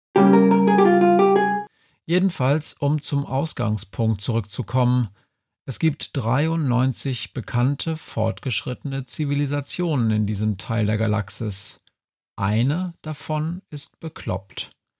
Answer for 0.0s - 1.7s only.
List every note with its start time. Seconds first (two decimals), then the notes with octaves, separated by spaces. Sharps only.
0.16 C#3 G3 A#3 C#4 G4
0.33 A#4
0.51 A#4
0.67 G#4
0.78 G4
0.85 F4
1.01 F4
1.19 G4
1.36 G#4